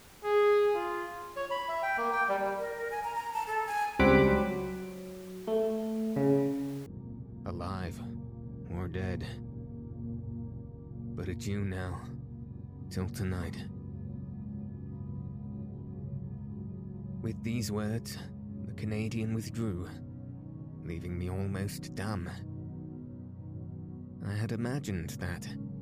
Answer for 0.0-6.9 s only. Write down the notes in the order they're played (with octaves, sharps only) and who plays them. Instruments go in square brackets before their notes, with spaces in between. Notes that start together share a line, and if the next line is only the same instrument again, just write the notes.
[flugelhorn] G#4
F4
[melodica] C#5
B5
E5
G5
A#3
G5
G3
[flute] A#4
A#4
G#5
A#5
A#5
A5
A4
G#5
[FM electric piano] C#2 G3 C4 F#5 B5 D6
F#3
A3
C#3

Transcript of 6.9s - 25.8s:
alive or dead. But adieu now, till tonight. With these words, the Canadian withdrew, leaving me almost dumb. I had imagined that,